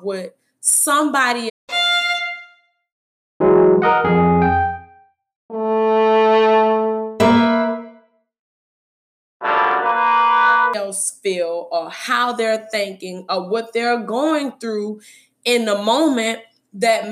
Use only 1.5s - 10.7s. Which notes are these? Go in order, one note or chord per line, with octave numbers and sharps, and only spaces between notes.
F5
E3 F#3 G#3
A#4 D#5 F#5
F2 G#4
G5
A3
A#3 B4 E5
F#2 B2 D3 G3 A3 F4
A#3 B4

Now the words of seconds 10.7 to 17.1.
else feel or how they're thinking or what they're going through in the moment that